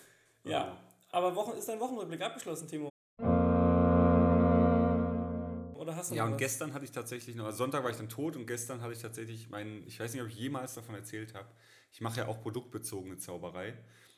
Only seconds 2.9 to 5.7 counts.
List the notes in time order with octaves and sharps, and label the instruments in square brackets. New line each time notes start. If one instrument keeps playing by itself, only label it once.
[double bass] F2 A#3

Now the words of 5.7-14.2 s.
Oder hast du Ja, und was? gestern hatte ich tatsächlich noch, also Sonntag war ich dann tot und gestern hatte ich tatsächlich meinen, ich weiß nicht, ob ich jemals davon erzählt habe, ich mache ja auch produktbezogene Zauberei.